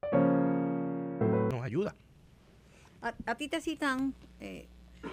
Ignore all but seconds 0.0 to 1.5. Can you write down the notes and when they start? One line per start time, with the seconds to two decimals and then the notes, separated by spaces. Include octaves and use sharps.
0.03 D5
0.12 C#3 F3 A#3 C#4 C#5
1.21 A2 F#3 A3 C4 C5
1.33 B4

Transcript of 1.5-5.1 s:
nos ayuda. A, ti te citan eh,